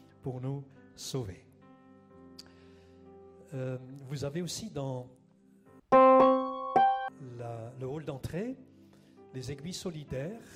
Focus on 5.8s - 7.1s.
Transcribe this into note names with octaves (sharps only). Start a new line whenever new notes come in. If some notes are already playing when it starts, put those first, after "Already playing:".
C4
C#6
G5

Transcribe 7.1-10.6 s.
le hall d'entrée les aiguilles solidaires.